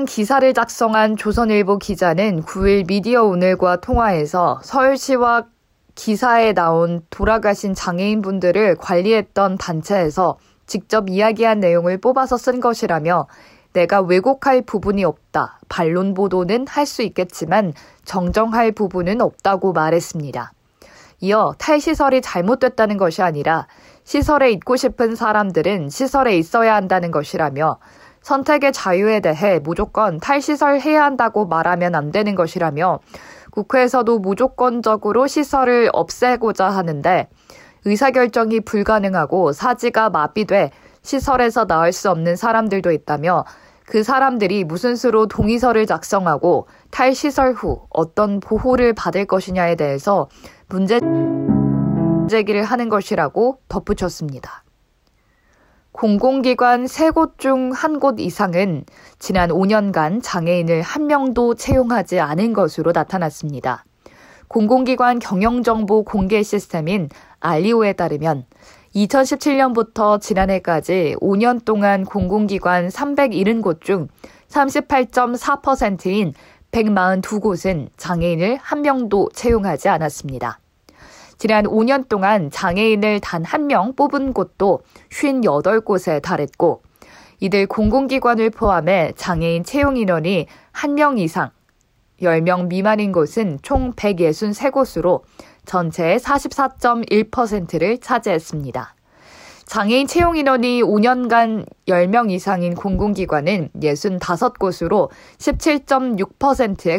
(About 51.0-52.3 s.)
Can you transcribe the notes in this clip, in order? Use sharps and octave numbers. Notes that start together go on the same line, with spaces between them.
C#3 E4
C#3
C#2
E3
E3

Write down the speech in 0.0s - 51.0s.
기사를 작성한 조선일보 기자는 9일 미디어 오늘과 통화에서 서울시와 기사에 나온 돌아가신 장애인분들을 관리했던 단체에서 직접 이야기한 내용을 뽑아서 쓴 것이라며 내가 왜곡할 부분이 없다. 반론 보도는 할수 있겠지만 정정할 부분은 없다고 말했습니다. 이어 탈시설이 잘못됐다는 것이 아니라 시설에 있고 싶은 사람들은 시설에 있어야 한다는 것이라며 선택의 자유에 대해 무조건 탈시설 해야 한다고 말하면 안 되는 것이라며 국회에서도 무조건적으로 시설을 없애고자 하는데 의사결정이 불가능하고 사지가 마비돼 시설에서 나올 수 없는 사람들도 있다며 그 사람들이 무슨 수로 동의서를 작성하고 탈시설 후 어떤 보호를 받을 것이냐에 대해서 문제